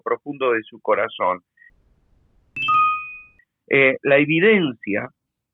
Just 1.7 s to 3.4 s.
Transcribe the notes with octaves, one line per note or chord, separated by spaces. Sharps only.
E7
G7
D#6
D#7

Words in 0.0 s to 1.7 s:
profundo de su corazón.